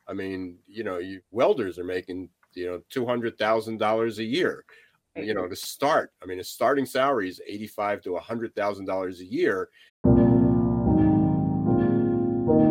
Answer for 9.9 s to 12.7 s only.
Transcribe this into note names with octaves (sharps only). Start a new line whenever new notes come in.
C2 A#2 F3 C4
G#2 D#3 F#3 C4 D#4
A#2 G#3 C4 F4
D#3 A#3 D#4 A#4 D#5